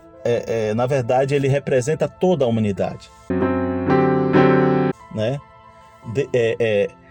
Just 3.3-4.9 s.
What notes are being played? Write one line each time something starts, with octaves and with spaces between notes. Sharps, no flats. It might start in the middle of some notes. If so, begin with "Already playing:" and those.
Already playing: F#2 F#3 C4
F#2 F#3 C4
D3 F#3 C4 G4
D3 F#3 C4 G4